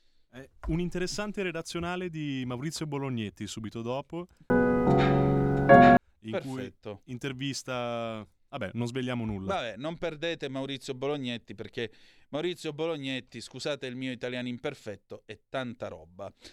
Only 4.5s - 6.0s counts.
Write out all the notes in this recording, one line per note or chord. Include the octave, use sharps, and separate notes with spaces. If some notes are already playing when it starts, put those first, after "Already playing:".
Already playing: C#2 B2 F#3 G#4 B4
C#2 C#3 F#3
C#2 B2 F#3 C#5 F5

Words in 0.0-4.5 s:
Eh, un interessante redazionale di Maurizio Bolognetti subito dopo,